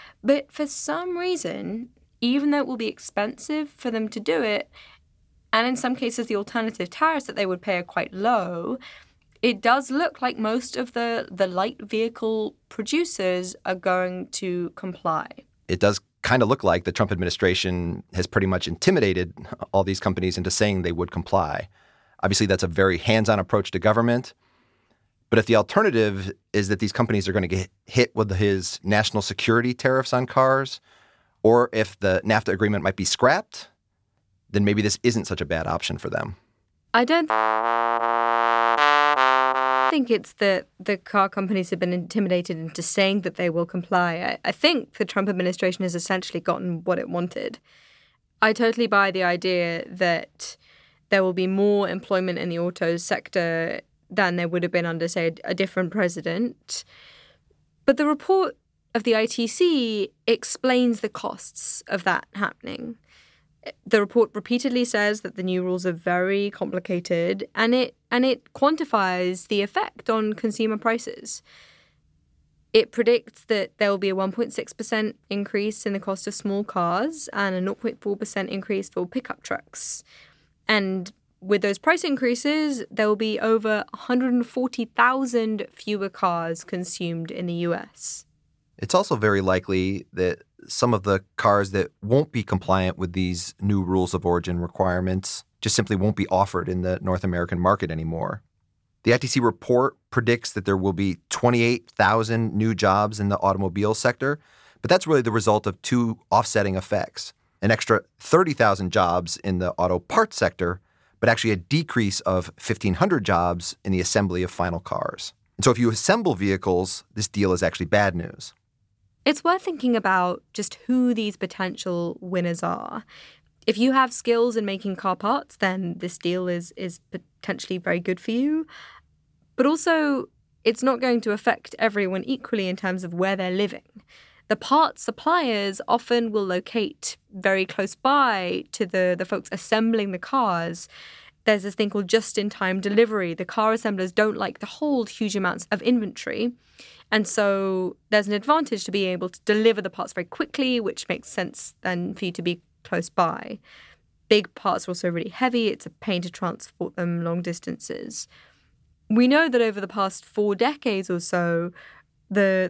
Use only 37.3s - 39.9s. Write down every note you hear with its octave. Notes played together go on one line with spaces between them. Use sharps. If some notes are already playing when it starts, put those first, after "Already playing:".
Already playing: A2
A#2
A#2
D3
C3
C3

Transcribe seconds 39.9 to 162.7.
think it's that the car companies have been intimidated into saying that they will comply. I, I, think the Trump administration has essentially gotten what it wanted. I totally buy the idea that there will be more employment in the auto sector than there would have been under, say, a different president. But the report of the ITC explains the costs of that happening the report repeatedly says that the new rules are very complicated and it and it quantifies the effect on consumer prices. It predicts that there will be a 1.6% increase in the cost of small cars and a 0.4% increase for pickup trucks. And with those price increases, there will be over 140,000 fewer cars consumed in the US. It's also very likely that some of the cars that won't be compliant with these new rules of origin requirements just simply won't be offered in the North American market anymore. The ITC report predicts that there will be 28,000 new jobs in the automobile sector, but that's really the result of two offsetting effects an extra 30,000 jobs in the auto parts sector, but actually a decrease of 1,500 jobs in the assembly of final cars. And so if you assemble vehicles, this deal is actually bad news. It's worth thinking about just who these potential winners are. If you have skills in making car parts, then this deal is is potentially very good for you. But also, it's not going to affect everyone equally in terms of where they're living. The parts suppliers often will locate very close by to the, the folks assembling the cars. There's this thing called just in time delivery. The car assemblers don't like to hold huge amounts of inventory. And so there's an advantage to being able to deliver the parts very quickly, which makes sense then for you to be close by. Big parts are also really heavy, it's a pain to transport them long distances. We know that over the past four decades or so, the,